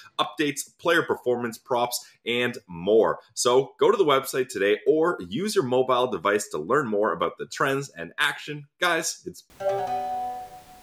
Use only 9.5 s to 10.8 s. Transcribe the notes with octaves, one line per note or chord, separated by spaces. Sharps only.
G3
C3
F#3
B3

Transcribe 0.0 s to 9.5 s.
updates, player performance props, and more. So go to the website today or use your mobile device to learn more about the trends and action. Guys, it's